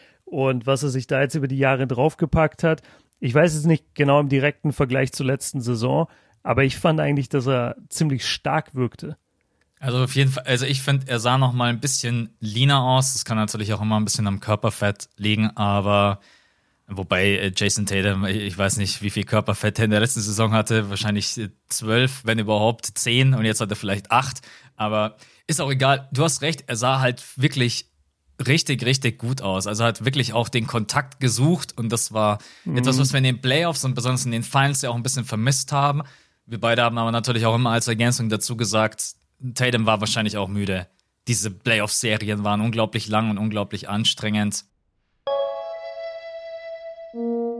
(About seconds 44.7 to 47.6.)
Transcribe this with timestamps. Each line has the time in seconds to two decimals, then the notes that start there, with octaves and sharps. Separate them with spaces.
45.27 C#5 E5 G#5
47.15 A#3